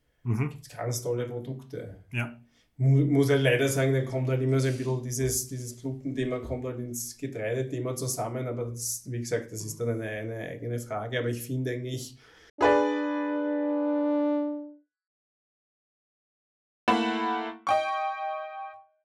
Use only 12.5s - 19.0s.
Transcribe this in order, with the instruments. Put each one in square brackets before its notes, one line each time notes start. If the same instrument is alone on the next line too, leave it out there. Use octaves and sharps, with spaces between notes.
[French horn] D4 [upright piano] G#4 B4 D5
[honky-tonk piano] A3 A#3 E4 F#5 B5 E7
D#5 G5 C#6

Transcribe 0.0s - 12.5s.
mhm. gibt ganz tolle Produkte. Ja muss halt leider sagen, da kommt halt immer so ein bisschen dieses, dieses Gluten-Thema kommt halt ins Getreidethema zusammen, aber das, wie gesagt, das ist dann eine, eine eigene Frage. Aber ich finde eigentlich